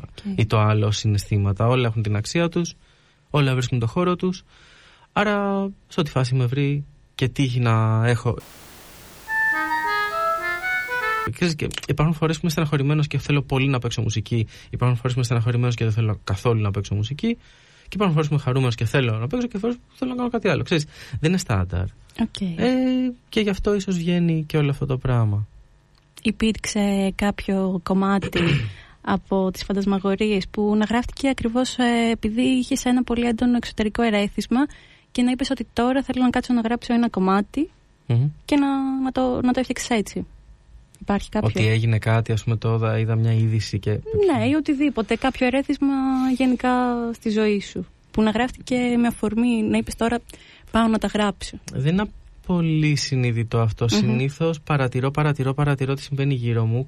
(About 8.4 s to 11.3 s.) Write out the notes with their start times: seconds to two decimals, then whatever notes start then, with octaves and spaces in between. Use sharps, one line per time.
9.29 A5
9.54 D#4
9.70 A#5
9.87 G#4
10.12 E5
10.40 F4
10.61 F#5
10.89 B4
11.02 A4